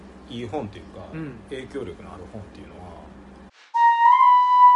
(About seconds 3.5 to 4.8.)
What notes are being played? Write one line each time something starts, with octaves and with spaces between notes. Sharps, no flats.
A#5
B5
C6
B5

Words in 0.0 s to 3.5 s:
いい本っていうか、うん。影響力のある本っていうのは